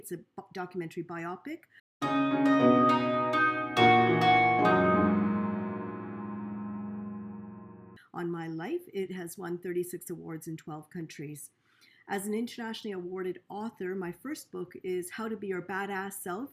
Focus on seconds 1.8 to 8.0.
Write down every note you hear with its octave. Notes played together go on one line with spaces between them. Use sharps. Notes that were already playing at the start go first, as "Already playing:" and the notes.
C#3 C#4 D#4
C#3 C#4
D#5
B2 B3
D#4
D#4
A#2 A#3 F#4
E3
F#4
G#3
F#2 F#3 D#4
G#2 G#3